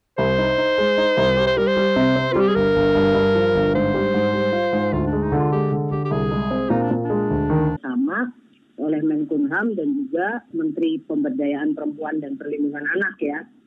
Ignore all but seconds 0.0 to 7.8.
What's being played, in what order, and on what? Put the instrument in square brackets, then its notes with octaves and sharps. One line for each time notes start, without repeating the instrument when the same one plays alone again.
[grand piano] C2 [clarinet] C5
[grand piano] D#4
D#4
G#3
D#4
C2
G4
[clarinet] C5
[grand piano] G3 [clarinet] A#4
[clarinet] C5
[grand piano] G3
C3
C4
[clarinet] F4
[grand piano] G3 [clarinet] G4
[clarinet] G#4
[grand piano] G1 [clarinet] A#4
[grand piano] G1
G2
G2
F3
G1
[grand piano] G#2 [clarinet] C5
[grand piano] G3
G#2
G3
F4
G#2
[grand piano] D2 [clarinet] F4
[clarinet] D4
[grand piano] G#3
[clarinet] D#4
[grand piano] D3
[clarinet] F4
[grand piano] G#3 [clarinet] G4
[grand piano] D3
[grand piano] D3 [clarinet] G4
[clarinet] G4
[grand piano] C2 [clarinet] G#4
[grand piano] G#3
C4
[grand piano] A#2 [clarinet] D#4
[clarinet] D4
[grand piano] A#2
[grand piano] G#3 [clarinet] D4
[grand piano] D2
D#3